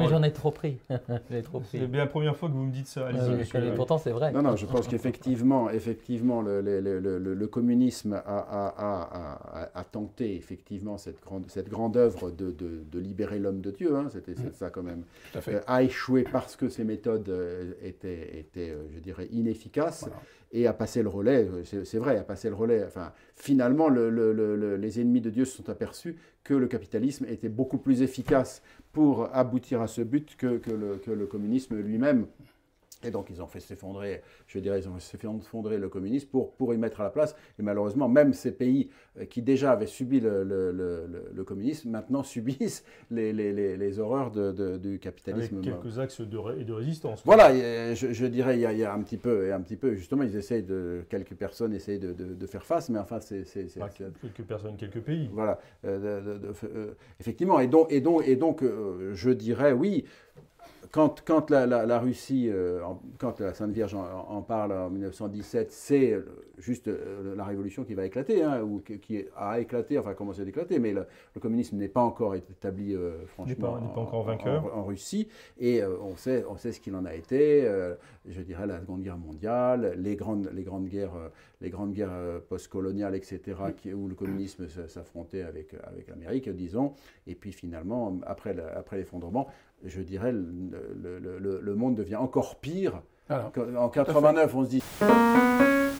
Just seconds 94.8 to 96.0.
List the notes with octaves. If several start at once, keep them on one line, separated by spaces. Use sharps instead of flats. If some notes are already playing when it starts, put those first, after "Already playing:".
G#3
A#3
B3
C#4